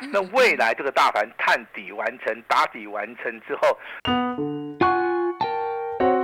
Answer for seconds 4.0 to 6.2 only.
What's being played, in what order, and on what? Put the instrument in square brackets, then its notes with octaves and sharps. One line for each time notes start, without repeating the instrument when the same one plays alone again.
[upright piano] B3 F7
D3
[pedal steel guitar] F4 G#5 F#6 [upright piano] F#5 C#6
[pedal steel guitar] A#4 G5 A5
[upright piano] C4 F#4 F#5 [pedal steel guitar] C#5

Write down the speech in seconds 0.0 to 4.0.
那未来这个大盘探底完成、打底完成之后，